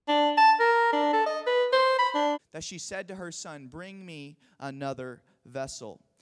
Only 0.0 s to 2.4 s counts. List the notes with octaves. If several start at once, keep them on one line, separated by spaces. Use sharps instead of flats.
D4
A5
A#4
D4
A4
D#5
B4
C5
B5
D4